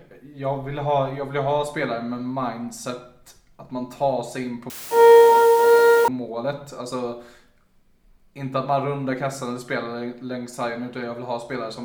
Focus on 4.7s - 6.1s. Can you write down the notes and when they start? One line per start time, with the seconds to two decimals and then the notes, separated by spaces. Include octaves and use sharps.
4.94 A#4
5.60 A#4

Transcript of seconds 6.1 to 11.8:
målet. Alltså, inte att man rundar kassan eller spelar längs sargen utan jag vill ha spelare som